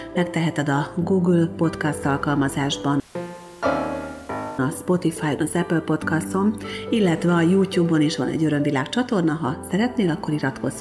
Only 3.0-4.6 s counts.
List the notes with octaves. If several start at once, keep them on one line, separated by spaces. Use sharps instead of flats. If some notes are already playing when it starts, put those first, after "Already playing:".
F3
D#2 C4 C#4 D5 E5 F6
G#1